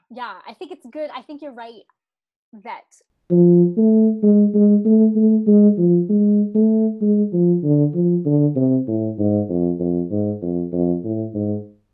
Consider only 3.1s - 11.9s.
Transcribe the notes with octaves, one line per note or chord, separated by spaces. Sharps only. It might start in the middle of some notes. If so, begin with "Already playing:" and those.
F3
A3
G#3
G#3
A3
A3
G#3
F3
G#3
A3
G#3
F3
D3
F3
D3
C3
A2
G#2
F2
F2
G#2
F2
F2
A2
G#2